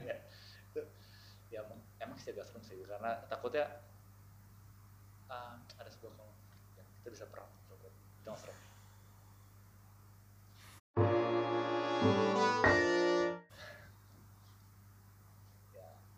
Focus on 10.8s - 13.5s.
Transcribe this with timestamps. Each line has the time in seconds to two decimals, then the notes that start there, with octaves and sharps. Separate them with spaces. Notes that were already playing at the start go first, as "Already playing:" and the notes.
10.97 A#2 C#4 D4 G#4
12.02 A2 G3
12.35 B3
12.64 F3 D4 A#4 D5 D#5 A#6